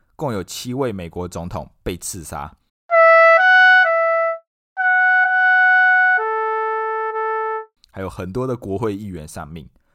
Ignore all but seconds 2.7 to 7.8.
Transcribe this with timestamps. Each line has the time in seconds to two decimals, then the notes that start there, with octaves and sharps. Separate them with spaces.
2.92 E5
3.39 F#5
3.85 E5
4.80 F#5
5.26 F#5
6.19 A4
7.13 A4